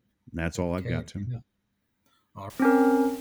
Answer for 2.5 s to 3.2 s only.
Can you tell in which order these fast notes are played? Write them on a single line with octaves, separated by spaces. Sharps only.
C4 C#4 A#4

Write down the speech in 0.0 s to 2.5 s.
And that's all I've Okay, got, Tim. yeah. All